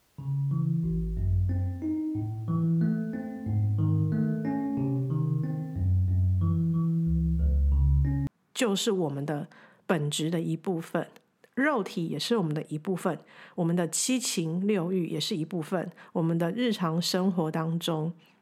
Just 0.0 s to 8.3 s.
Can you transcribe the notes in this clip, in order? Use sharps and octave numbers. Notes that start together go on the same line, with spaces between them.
C#3
E3
G#1
F#2
C4
D#4
A2
E3
A3
C4
G#2
D#3
A3
C#4
C3
D#3
C4
F#2
F#2
E3
E3
C#2
C#2
C#3
C#4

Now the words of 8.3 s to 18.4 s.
就是我们的本质的一部分，肉体也是我们的一部分，我们的七情六欲也是一部分。我们的日常生活当中，